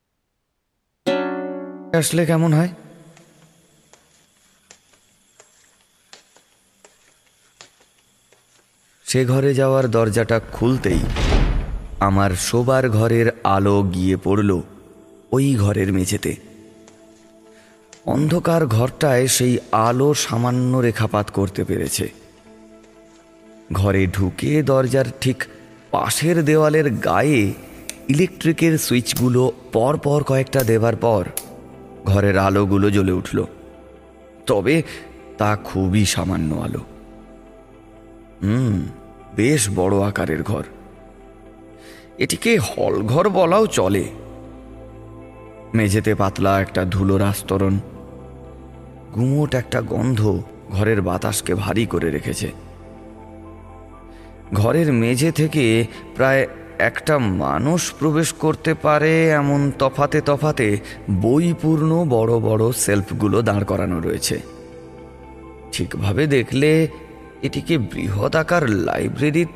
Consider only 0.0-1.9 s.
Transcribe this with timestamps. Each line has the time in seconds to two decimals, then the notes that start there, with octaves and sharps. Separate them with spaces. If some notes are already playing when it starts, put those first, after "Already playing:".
1.07 F#3 C#4 D4 E5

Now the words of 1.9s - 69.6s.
আসলে কেমন হয়? সে ঘরে যাওয়ার দরজাটা খুলতেই আমার শোবার ঘরের আলো গিয়ে পড়ল ওই ঘরের মেঝেতে। অন্ধকার ঘরটায় সেই আলো সামান্য রেখাপাত করতে পেরেছে। ঘরে ঢুকে দরজার ঠিক পাশের দেওয়ালের গায়ে ইলেকট্রিকের সুইচগুলো পর পর কয়েকটা দেবার পর ঘরের আলোগুলো জ্বলে উঠল। তবে তা খুবই সামান্য আলো। হুম, বেশ বড় আকারের ঘর। এটিকে হল ঘর বলাও চলে। মেঝেতে পাতলা একটা ধুলোর আস্তরণ। গুমোট একটা গন্ধ ঘরের বাতাসকে ভারী করে রেখেছে। ঘরের মেঝে থেকে প্রায় একটা মানুষ প্রবেশ করতে পারে এমন তফাতে তফাতে বইপূর্ণ বড় বড় সেলফগুলো দাঁড় করানো রয়েছে। ঠিকভাবে দেখলে এটিকে বৃহৎ আকার লাইব্রেরির